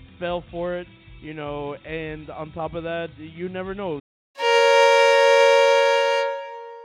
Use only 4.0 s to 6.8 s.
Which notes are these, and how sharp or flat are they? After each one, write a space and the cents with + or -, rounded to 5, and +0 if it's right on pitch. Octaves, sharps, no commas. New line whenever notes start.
A#4 +0 C#5 -5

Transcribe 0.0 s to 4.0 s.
fell for it. You know, and on top of that, you never know.